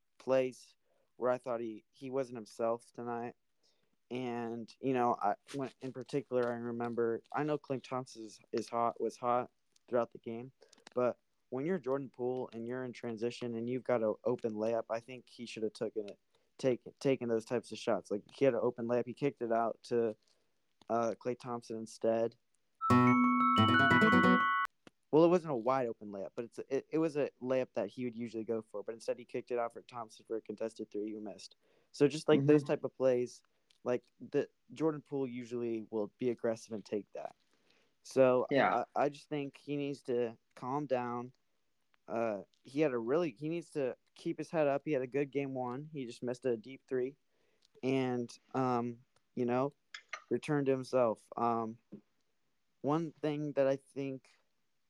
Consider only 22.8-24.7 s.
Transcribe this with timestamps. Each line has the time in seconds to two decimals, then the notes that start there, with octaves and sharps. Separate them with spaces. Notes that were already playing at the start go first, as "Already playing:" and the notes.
Already playing: E6
22.90 B2 C#6
23.07 C#7
23.24 C#6
23.40 E6
23.56 A2 F#7
23.68 B2
23.74 F#6
23.79 C#3
23.90 B2 E3 B6
24.01 E3 A3
24.07 C#6
24.12 F#3 B3
24.23 F#3 B3 C#6
24.40 C#6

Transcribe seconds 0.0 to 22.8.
plays where I thought he, he wasn't himself tonight. And, you know, I when, in particular, I remember, I know Clint Thompson is, is hot, was hot throughout the game, but when you're Jordan Poole and you're in transition and you've got an open layup, I think he should have taken it, taken taken those types of shots. Like he had an open layup, he kicked it out to uh, Klay Thompson instead.